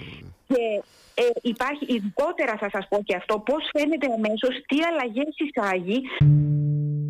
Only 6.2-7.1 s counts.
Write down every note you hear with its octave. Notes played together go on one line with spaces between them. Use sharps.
D3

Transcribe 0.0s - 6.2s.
Και ε, υπάρχει ειδικότερα θα σας πω και αυτό πώς φαίνεται αμέσως τι αλλαγές εισάγει